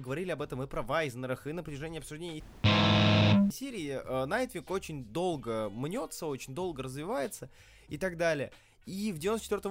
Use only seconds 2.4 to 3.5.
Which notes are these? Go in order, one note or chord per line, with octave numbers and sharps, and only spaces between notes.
G#2 E3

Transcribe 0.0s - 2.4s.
говорили об этом и про Вайзнерах, и на протяжении обсуждения